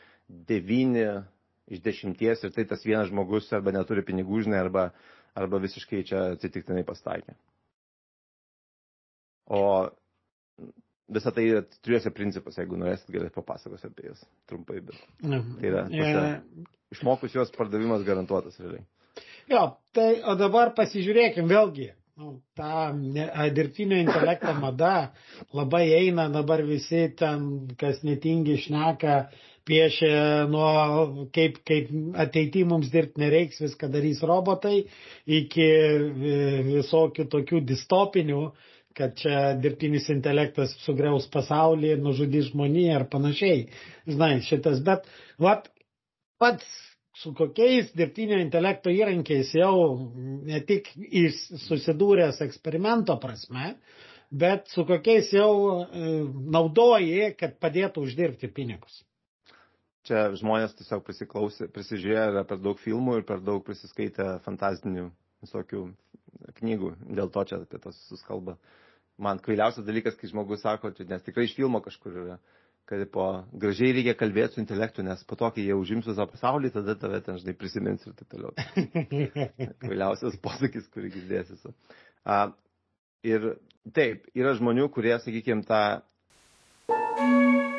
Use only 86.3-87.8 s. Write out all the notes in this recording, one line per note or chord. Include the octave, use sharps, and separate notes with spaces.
A#4 A5
B3 C#5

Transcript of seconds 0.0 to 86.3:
devyni iš dešimties ir tai tas vienas žmogus arba neturi pinigų, žinai, arba, arba visiškai čia atsitiktinai pastaikė. O visą tai yra trijuose principuose, jeigu norėsit, galėsit papasakoti apie jas trumpai, bet tai yra, tose, išmokus juos pardavimas garantuotas realiai. Jo, tai o dabar pasižiūrėkim vėlgi, nu, ta ne- dirbtinio intelekto mada labai eina, dabar visi ten, kas netingi šneka, piešia nuo kaip, kaip ateity mums dirbti nereiks, viską darys robotai, iki e, visokių tokių distopinių, kad čia dirbtinis intelektas sugriaus pasaulį, nužudys žmoniją ar panašiai. Žinai, šitas, bet, vat, pats su kokiais dirbtinio intelekto įrankiais jau ne tik susidūręs eksperimento prasme, bet su kokiais jau e, naudoji, kad padėtų uždirbti pinigus. Čia žmonės tiesiog prisiklausė, prisižiūrėjo yra per daug filmų ir per daug prisiskaitę fantastinių visokių knygų. Dėl to čia apie tos suskalba. Man kvailiausias dalykas, kai žmogus sako, nes tikrai iš filmo kažkur yra, kad po gražiai reikia kalbėti su intelektu, nes po to, kai jie užims visą pasaulį, tada tave ten, žinai, prisimins ir taip toliau. Kvailiausias posakis, kurį girdėsi. A, ir taip, yra žmonių, kurie, sakykime, tą